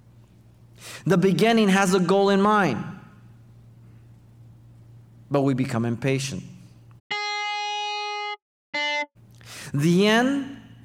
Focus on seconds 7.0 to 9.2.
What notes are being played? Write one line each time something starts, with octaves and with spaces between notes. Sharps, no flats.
G#4
D4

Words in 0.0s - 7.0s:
The beginning has a goal in mind, but we become impatient.